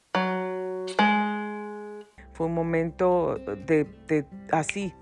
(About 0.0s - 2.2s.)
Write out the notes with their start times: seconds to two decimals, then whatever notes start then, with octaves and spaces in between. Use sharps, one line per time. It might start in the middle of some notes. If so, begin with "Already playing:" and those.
0.15 F#3
0.99 G#3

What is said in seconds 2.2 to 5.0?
fue un momento de, así,